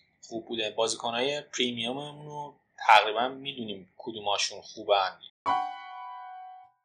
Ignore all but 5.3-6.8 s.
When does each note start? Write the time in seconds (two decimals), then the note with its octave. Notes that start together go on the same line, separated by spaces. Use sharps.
5.46 F#5 G5 B5 C#6